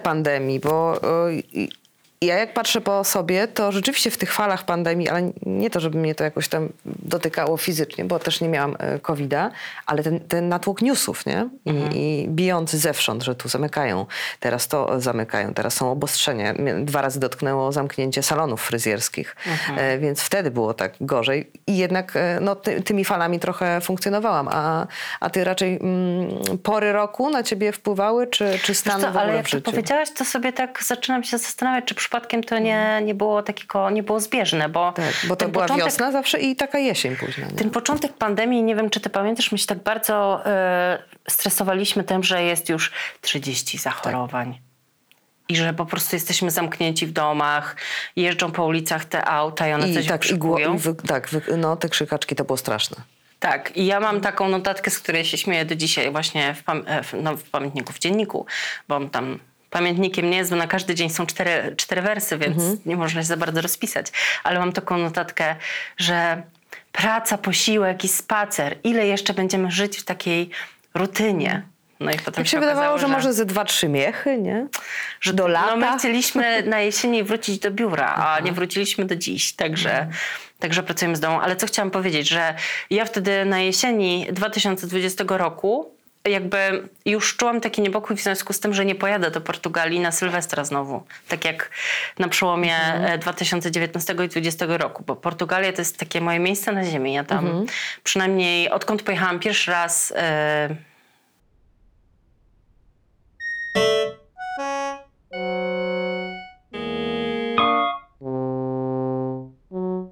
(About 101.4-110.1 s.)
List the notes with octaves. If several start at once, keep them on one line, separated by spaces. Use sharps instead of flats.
A#6
A3 D5
F#5
C#4
F#3 C5 F#5
E2 G#3 A#3
D4 F5 C#6 D#6
C3
F#3